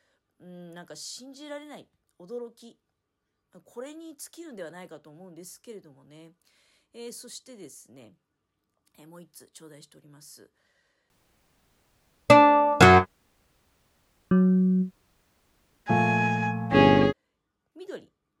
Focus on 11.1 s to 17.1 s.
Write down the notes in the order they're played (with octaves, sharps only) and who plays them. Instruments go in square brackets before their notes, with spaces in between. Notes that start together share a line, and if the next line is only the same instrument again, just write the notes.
[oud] D4
F#2 F#3
[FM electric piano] F#3
[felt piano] A#2 F3 A3 [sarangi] G#5
[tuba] G1 [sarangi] C#4 [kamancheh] G#4